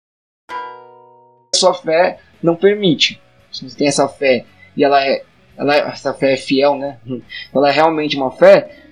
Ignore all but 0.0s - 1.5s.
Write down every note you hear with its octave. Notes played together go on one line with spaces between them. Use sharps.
B2 A#4